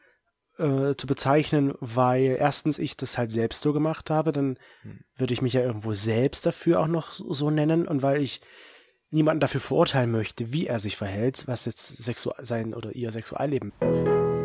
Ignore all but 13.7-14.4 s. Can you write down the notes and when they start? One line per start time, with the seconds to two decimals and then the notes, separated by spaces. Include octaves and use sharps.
13.82 E2 B2 G#3 B4
14.06 G#4